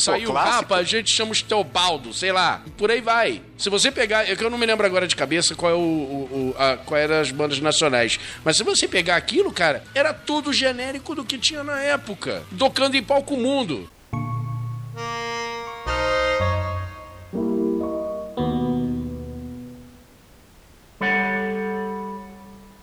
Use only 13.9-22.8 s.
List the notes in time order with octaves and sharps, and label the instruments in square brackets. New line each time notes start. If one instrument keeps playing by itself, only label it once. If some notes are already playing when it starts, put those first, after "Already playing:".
[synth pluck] A#2 D3 C#6
[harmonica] A#3
[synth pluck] C#6
[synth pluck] B1 A5 F6 [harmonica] D#4 C5
[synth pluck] F#2 D#5 [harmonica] C#5
[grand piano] G3 A#3 E4
D#5 C#6
[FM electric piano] D#2 B2 B3
[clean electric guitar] G3 A4 C#5 F#5